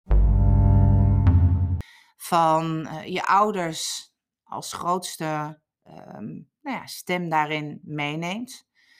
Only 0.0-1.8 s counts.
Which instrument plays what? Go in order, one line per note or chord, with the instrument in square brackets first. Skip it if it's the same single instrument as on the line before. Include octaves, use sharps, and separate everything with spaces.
[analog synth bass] G#1 [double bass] C#2 G2
[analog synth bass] F2